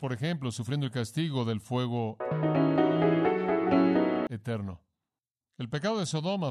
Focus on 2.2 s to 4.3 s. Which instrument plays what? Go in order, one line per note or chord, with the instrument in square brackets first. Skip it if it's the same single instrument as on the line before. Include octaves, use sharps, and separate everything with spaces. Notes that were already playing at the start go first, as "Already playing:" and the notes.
Already playing: [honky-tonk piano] F#4 A4 B4 C#5 D#5
[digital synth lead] D#3
[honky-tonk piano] D#4
C#4 E4
[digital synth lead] E3 [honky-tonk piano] D#4 F#4
[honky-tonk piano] E4 G#4
[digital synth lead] F#3 [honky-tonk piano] F#4 A4
[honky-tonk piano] E4 G#4
F#4
C#4 E4
B3 D#4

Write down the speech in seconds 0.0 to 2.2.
por ejemplo, sufriendo el castigo del fuego